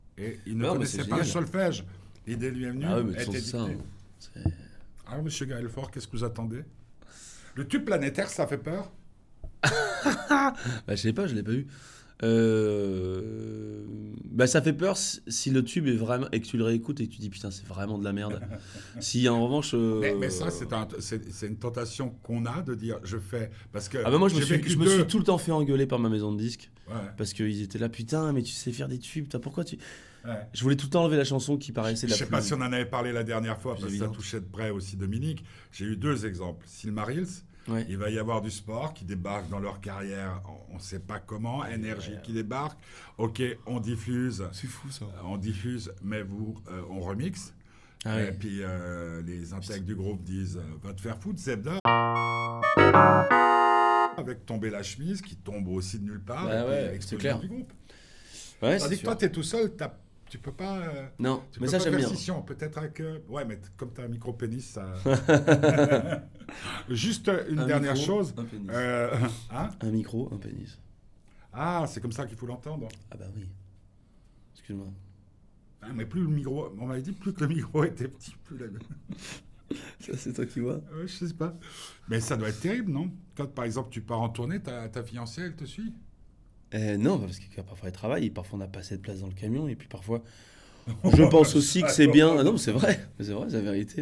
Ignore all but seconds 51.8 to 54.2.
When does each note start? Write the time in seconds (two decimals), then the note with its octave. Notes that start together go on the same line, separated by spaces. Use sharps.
51.85 A#2 A#4
52.15 C#6
52.62 D5 D#5 C#6
52.77 G1 C#4 D#5 F#5 A#5 E6
52.94 G#2 D3 F#3 C#5
53.31 B3 F4 G#4 A#5